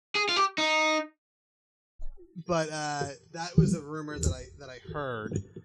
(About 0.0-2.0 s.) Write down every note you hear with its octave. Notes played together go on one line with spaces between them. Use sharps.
G#4
F4
G4
D#4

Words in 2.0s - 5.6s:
but uh that was a rumor that I that I heard.